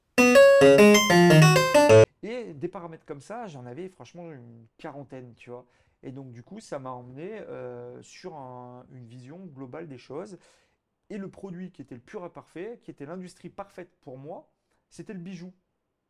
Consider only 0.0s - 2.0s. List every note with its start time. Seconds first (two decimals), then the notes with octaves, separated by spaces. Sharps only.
0.18 B3
0.35 C#5
0.61 C#3
0.78 G#3
0.95 C6
1.10 F3
1.30 D#3
1.42 F#4
1.56 C5
1.75 D4
1.90 A2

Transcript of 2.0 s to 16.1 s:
Et des paramètres comme ça, j'en avais franchement une quarantaine, tu vois. Et donc, du coup, ça m'a emmené euh, sur une vision globale des choses. Et le produit qui était le pur et parfait, qui était l'industrie parfaite pour moi, c'était le bijou.